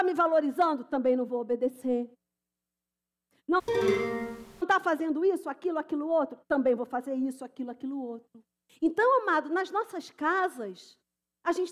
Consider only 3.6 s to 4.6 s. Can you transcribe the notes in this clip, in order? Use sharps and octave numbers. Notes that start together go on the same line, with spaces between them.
A#4
G4
A3
G#3
A#3